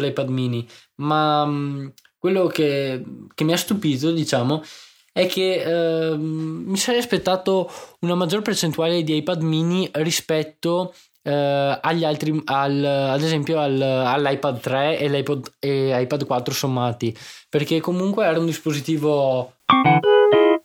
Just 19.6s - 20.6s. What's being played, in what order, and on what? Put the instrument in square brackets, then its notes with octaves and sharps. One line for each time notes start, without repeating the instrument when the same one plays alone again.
[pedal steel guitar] C4 C#6 D6
D3 E3 F#5
[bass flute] G#4 [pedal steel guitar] B4
[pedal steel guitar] E4 F4 D#5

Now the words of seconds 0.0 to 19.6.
l'iPad mini, ma mm, quello che, che, mi ha stupito, diciamo, è che eh, mi sarei aspettato una maggior percentuale di iPad mini rispetto eh, agli altri, al, ad esempio al, all'iPad 3 e l'iPod e iPad 4 sommati, perché comunque era un dispositivo